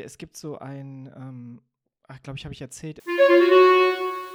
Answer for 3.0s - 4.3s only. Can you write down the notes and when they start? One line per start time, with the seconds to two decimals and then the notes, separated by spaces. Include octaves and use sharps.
3.07 F4
3.18 C#5
3.29 F4
3.40 F#4
3.51 F#4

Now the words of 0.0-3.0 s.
Es gibt so ein, ähm, ach, glaube ich, habe ich erzählt.